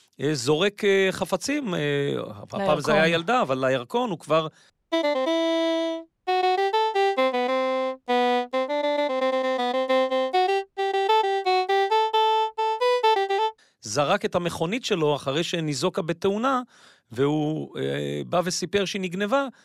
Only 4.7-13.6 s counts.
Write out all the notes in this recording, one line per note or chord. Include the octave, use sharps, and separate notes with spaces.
E4
D4
C4
E4
F#4
F#4
G4
A4
G4
C4
B3
C4
B3
C4
D4
D4
D4
C4
C4
C4
C4
B3
C4
C4
C4
F#4
G4
G4
G4
A4
G4
F#4
G4
A4
A4
A4
B4
A4
G4
G4
A4